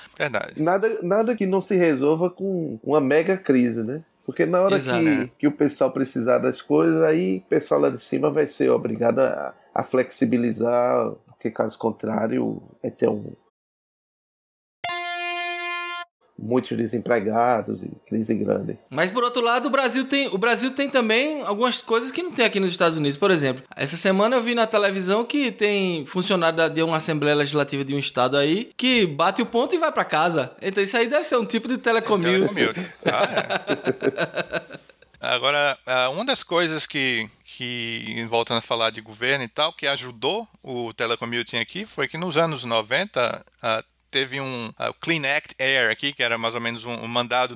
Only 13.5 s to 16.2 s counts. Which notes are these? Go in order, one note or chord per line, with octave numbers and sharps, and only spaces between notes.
F5 C6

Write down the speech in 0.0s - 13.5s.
Verdade. Nada, nada que não se resolva com uma mega crise, né? Porque na hora Exato, que, né? que o pessoal precisar das coisas, aí o pessoal lá de cima vai ser obrigado a, a flexibilizar, porque caso contrário, é ter um,